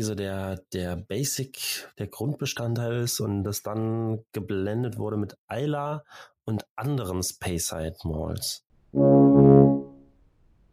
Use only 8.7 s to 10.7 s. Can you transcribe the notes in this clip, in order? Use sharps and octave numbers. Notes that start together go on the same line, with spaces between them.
C#2 C#3 C#4
C#2 C#3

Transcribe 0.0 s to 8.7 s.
so der, der Basic, der Grundbestandteil ist und das dann geblendet wurde mit Ayla und anderen Speyside Malls.